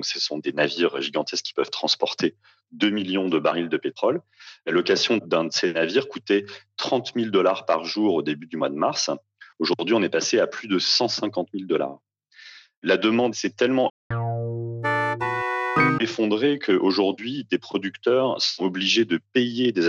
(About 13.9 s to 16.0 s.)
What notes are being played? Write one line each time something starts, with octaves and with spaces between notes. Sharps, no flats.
A#2
D4 A4 D5
F#4 B4 A5
C3 D#3 D#6 G6 C#7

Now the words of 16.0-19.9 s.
effondrée qu'aujourd'hui, des producteurs sont obligés de payer des